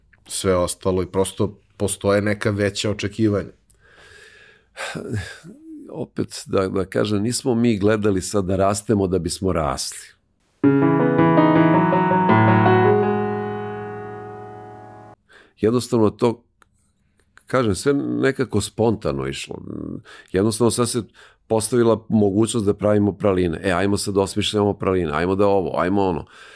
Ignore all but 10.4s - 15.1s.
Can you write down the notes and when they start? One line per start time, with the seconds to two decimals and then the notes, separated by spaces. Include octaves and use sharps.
10.64 C#3
10.82 E3
11.00 B3
11.18 E3
11.37 D#4
11.55 E3
11.74 F#3
11.92 F#3
12.11 F#3
12.29 A2
12.48 F#3
12.66 F#4
12.84 G#3
13.03 G#3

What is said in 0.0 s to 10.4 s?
sve ostalo i prosto postoje neka veća očekivanja. opet da, da kažem, nismo mi gledali sad da rastemo da bismo rasli.